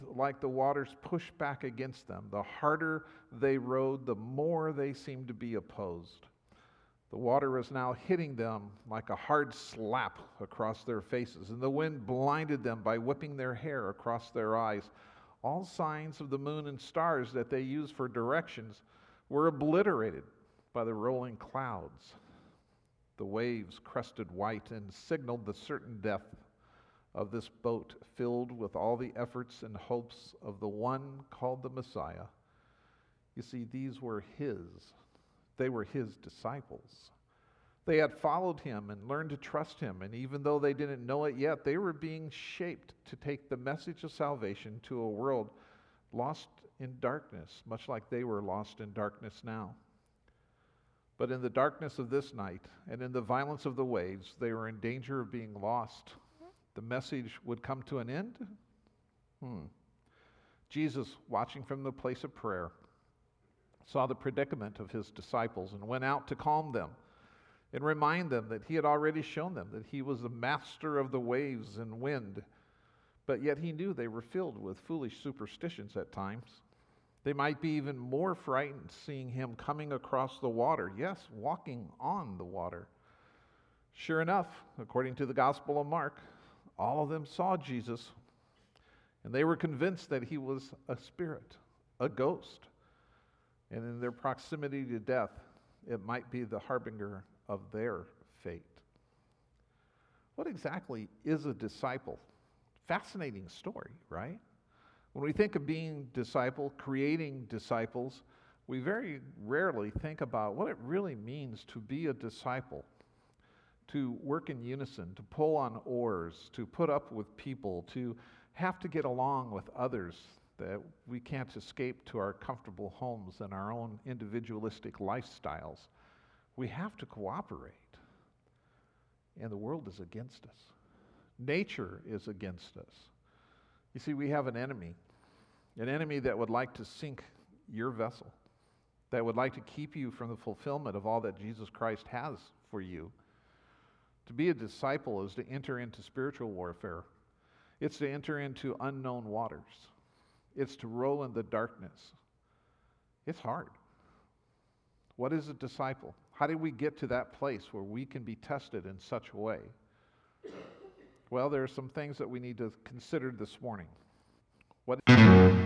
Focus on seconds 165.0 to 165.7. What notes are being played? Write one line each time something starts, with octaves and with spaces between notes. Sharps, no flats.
B2
A2
F#2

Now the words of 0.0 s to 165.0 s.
like the waters pushed back against them. The harder they rowed, the more they seemed to be opposed. The water was now hitting them like a hard slap across their faces, and the wind blinded them by whipping their hair across their eyes. All signs of the moon and stars that they used for directions were obliterated by the rolling clouds. The waves crested white and signaled the certain death of this boat filled with all the efforts and hopes of the one called the Messiah. You see, these were his, they were his disciples. They had followed him and learned to trust him, and even though they didn't know it yet, they were being shaped to take the message of salvation to a world lost in darkness, much like they were lost in darkness now. But in the darkness of this night and in the violence of the waves, they were in danger of being lost. The message would come to an end? Hmm. Jesus, watching from the place of prayer, saw the predicament of his disciples and went out to calm them and remind them that he had already shown them that he was the master of the waves and wind. But yet he knew they were filled with foolish superstitions at times. They might be even more frightened seeing him coming across the water. Yes, walking on the water. Sure enough, according to the Gospel of Mark, all of them saw Jesus and they were convinced that he was a spirit, a ghost. And in their proximity to death, it might be the harbinger of their fate. What exactly is a disciple? Fascinating story, right? When we think of being disciple, creating disciples, we very rarely think about what it really means to be a disciple, to work in unison, to pull on oars, to put up with people, to have to get along with others that we can't escape to our comfortable homes and our own individualistic lifestyles. We have to cooperate. And the world is against us, nature is against us. You see, we have an enemy, an enemy that would like to sink your vessel, that would like to keep you from the fulfillment of all that Jesus Christ has for you. To be a disciple is to enter into spiritual warfare. It's to enter into unknown waters. It's to roll in the darkness. It's hard. What is a disciple? How do we get to that place where we can be tested in such a way? Well, there are some things that we need to consider this morning. What